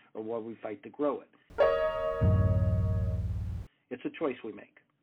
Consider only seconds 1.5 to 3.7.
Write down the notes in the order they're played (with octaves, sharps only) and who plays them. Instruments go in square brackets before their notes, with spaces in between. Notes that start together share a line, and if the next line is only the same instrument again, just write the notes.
[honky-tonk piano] A#4 C#5 D#5
[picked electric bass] D1 A1 F#2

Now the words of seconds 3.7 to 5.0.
It's a choice we make.